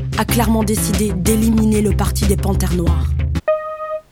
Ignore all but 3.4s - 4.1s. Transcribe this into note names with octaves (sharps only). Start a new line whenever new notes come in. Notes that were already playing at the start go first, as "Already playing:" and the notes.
D#5